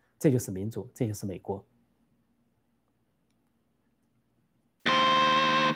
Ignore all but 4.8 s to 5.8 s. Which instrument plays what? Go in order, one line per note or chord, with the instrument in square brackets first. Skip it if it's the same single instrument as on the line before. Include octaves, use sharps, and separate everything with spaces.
[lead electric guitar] D#2 C5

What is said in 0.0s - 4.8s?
这就是民主，这就是美国。